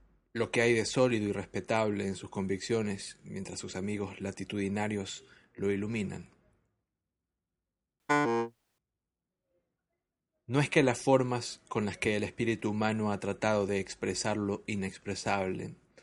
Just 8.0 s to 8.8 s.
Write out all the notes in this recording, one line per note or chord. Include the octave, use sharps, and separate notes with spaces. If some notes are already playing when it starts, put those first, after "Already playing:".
D3
A#2